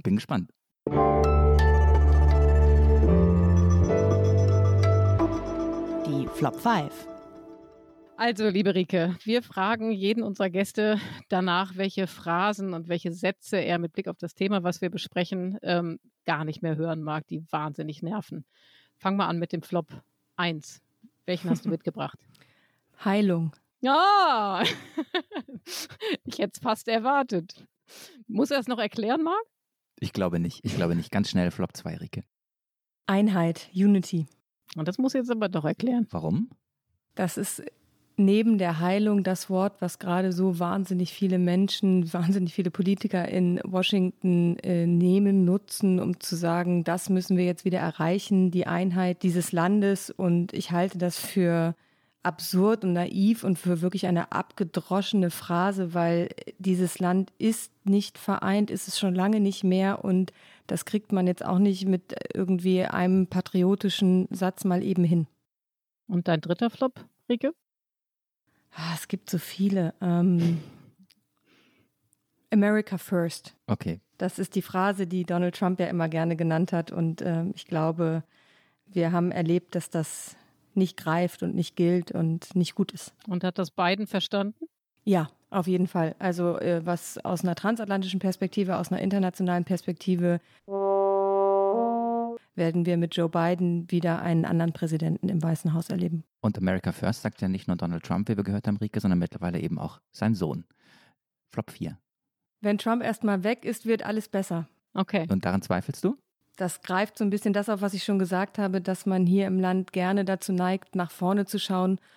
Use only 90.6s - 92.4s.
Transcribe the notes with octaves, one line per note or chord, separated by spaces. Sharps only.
G3
A#3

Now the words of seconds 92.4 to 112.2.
werden wir mit Joe Biden wieder einen anderen Präsidenten im Weißen Haus erleben. Und America First sagt ja nicht nur Donald Trump, wie wir gehört haben, Rike, sondern mittlerweile eben auch sein Sohn. Flop 4. Wenn Trump erstmal weg ist, wird alles besser. Okay. Und daran zweifelst du? Das greift so ein bisschen das auf, was ich schon gesagt habe, dass man hier im Land gerne dazu neigt, nach vorne zu schauen